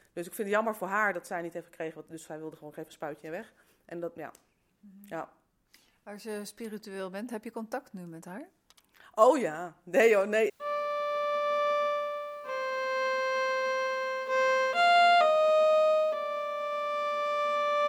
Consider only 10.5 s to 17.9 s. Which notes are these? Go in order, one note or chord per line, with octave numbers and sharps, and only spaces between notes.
D5
C5
C5
F5
D#5
D5